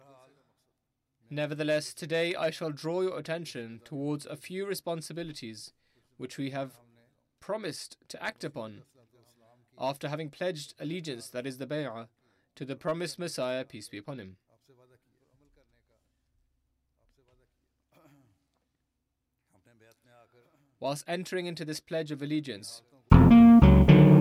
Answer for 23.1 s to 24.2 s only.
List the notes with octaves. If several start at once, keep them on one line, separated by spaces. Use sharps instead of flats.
E1 F2
A#3
C#2 F#3
D3 D#3 F#3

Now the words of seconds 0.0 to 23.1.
Nevertheless, today I shall draw your attention towards a few responsibilities which we have promised to act upon after having pledged allegiance, that is the bay'ah, to the promised Messiah, peace be upon him. Whilst entering into this pledge of allegiance,